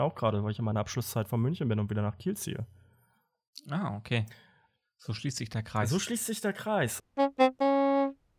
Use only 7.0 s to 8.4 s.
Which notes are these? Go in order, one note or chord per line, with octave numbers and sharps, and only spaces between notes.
C#4
C4
C#4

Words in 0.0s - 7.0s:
auch gerade, weil ich in meiner Abschlusszeit von München bin und wieder nach Kiel ziehe. Ah, okay. So schließt sich der Kreis. So schließt sich der Kreis.